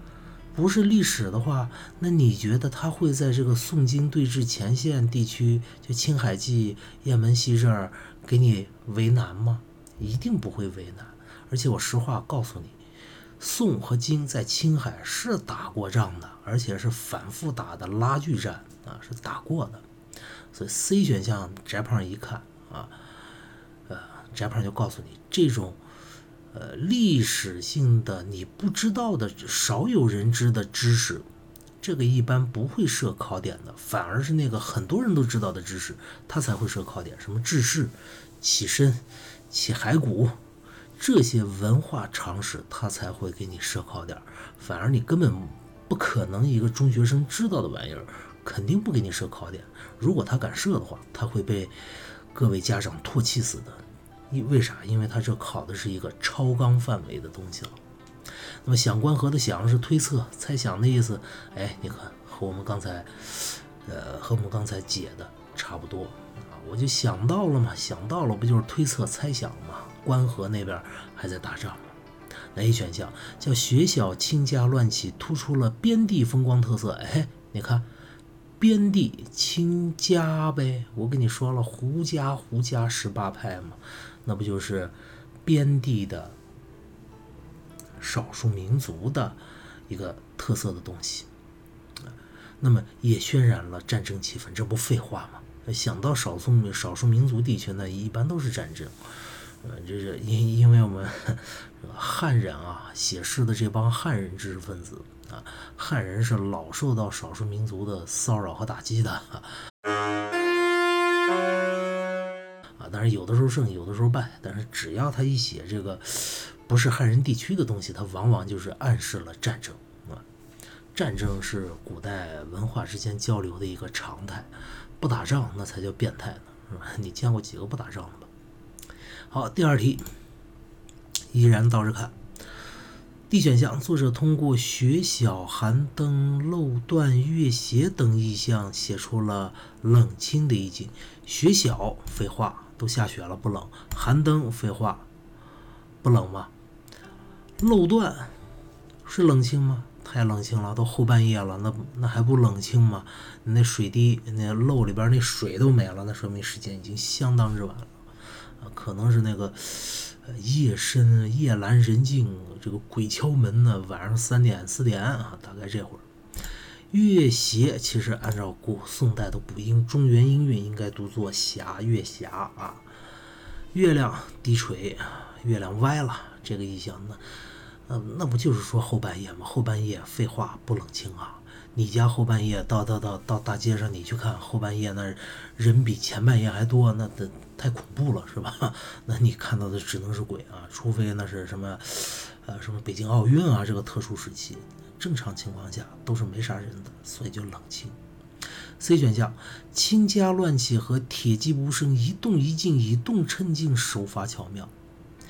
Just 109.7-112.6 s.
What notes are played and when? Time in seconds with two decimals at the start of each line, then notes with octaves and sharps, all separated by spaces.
109.85 G#2
110.33 F4
111.28 F#3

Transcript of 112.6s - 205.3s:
但是有的时候胜，有的时候败。但是只要他一写这个不是汉人地区的东西，它往往就是暗示了战争啊。战争是古代文化之间交流的一个常态，不打仗那才叫变态呢，是吧？你见过几个不打仗的吧？好，第二题，依然倒着看。D 选项，作者通过雪小、寒灯、漏断、月斜等意象，写出了冷清的意境。雪小，废话，都下雪了，不冷；寒灯，废话，不冷吗？漏断是冷清吗？太冷清了，都后半夜了，那那还不冷清吗？那水滴，那漏里边那水都没了，那说明时间已经相当之晚了啊。可能是那个，夜深夜阑人静，这个鬼敲门呢。晚上三点四点啊，大概这会儿。月斜其实按照古宋代的古音中原音韵，应该读作霞月霞啊。月亮低垂，月亮歪了，这个意象呢，呃，那不就是说后半夜吗？后半夜，废话，不冷清啊。你家后半夜到到到到大街上，你去看后半夜那人比前半夜还多，那得太恐怖了，是吧？那你看到的只能是鬼啊，除非那是什么，呃，什么北京奥运啊这个特殊时期，正常情况下都是没啥人的，所以就冷清。C 选项，清家乱起和铁骑无声，一动一静，以动衬静，手法巧妙。